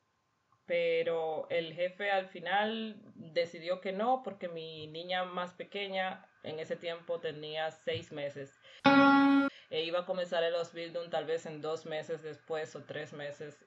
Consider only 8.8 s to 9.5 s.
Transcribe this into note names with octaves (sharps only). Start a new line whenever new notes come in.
C#4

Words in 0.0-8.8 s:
Pero el jefe al final decidió que no, porque mi niña más pequeña en ese tiempo tenía seis meses